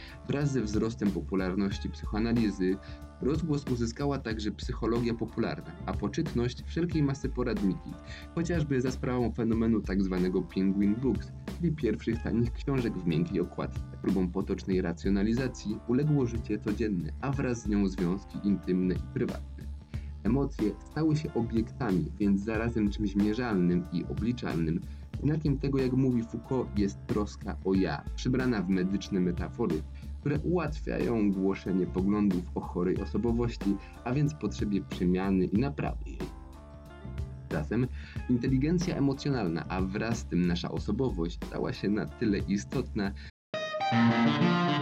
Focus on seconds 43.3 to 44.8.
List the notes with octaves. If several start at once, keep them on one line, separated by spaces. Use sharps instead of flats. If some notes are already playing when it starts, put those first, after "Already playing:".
D#5
G5
A#2
A#2
D3
F3
D3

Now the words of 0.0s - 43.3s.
Wraz ze wzrostem popularności psychoanalizy, rozgłos uzyskała także psychologia popularna, a poczytność wszelkiej masy poradniki, chociażby za sprawą fenomenu tzw. Tak Penguin Books, czyli pierwszych tanich książek w miękkiej okładce. Próbą potocznej racjonalizacji uległo życie codzienne, a wraz z nią związki intymne i prywatne. Emocje stały się obiektami, więc zarazem czymś mierzalnym i obliczalnym. Znakiem tego, jak mówi Foucault, jest troska o ja, przybrana w medyczne metafory, które ułatwiają głoszenie poglądów o chorej osobowości, a więc potrzebie przemiany i naprawy jej. Inteligencja emocjonalna, a wraz z tym nasza osobowość stała się na tyle istotna,